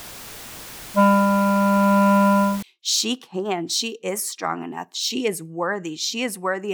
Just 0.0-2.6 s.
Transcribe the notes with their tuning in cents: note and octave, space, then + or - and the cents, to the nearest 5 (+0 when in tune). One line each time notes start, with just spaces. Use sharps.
G3 +30